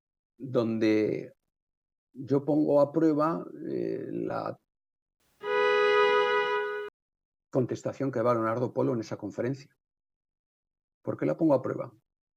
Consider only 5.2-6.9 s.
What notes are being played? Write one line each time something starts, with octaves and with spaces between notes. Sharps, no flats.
G#4 B4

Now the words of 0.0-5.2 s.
donde yo pongo a prueba eh, la